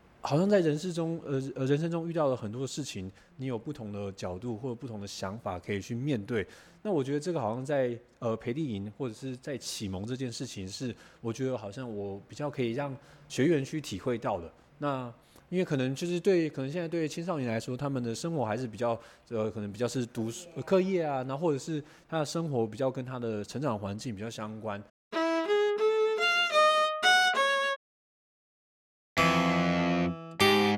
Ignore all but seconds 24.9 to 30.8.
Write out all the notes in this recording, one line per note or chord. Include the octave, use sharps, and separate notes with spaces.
E4
G#4
A4
F5
D#5
F#5
C#5
F2 E3
G#2 G4